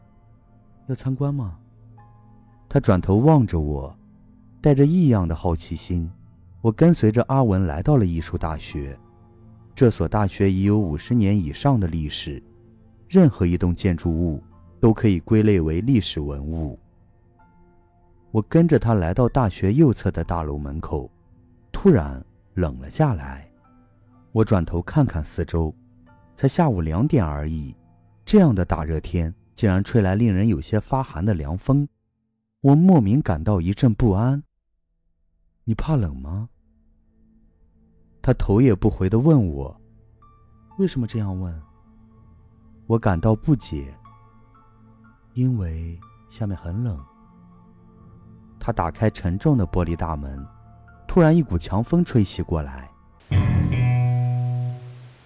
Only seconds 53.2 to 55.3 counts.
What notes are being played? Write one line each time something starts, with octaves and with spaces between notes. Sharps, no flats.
E1 F#2 A#2
B2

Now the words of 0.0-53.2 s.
要参观吗？他转头望着我，带着异样的好奇心。我跟随着阿文来到了艺术大学。这所大学已有五十年以上的历史，任何一栋建筑物都可以归类为历史文物。我跟着他来到大学右侧的大楼门口，突然冷了下来。我转头看看四周，才下午两点而已，这样的大热天竟然吹来令人有些发寒的凉风，我莫名感到一阵不安。你怕冷吗？他头也不回地问我：“为什么这样问？”我感到不解。因为下面很冷。他打开沉重的玻璃大门，突然一股强风吹袭过来，